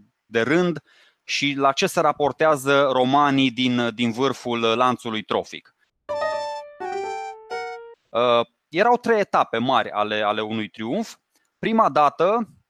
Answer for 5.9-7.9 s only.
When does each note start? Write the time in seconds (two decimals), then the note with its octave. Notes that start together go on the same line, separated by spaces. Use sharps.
6.09 D5 B5
6.13 A5
6.21 D#5
6.32 D5
6.80 F#4 A5
6.85 G5
6.92 G4
7.03 A4
7.50 A#4 F#5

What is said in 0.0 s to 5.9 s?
de rând și la ce se raportează romanii din, din vârful lanțului trofic.